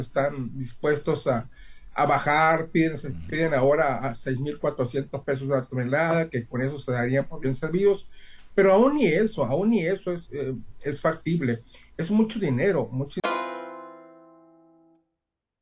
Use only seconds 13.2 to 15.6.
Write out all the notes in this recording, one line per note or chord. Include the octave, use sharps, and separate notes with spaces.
E3 C4 F4 B4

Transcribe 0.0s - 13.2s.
están dispuestos a, a bajar, piden, piden ahora a 6.400 pesos la tonelada, que con eso se darían por bien servidos, pero aún ni eso, aún ni eso es, eh, es factible. Es mucho dinero, mucho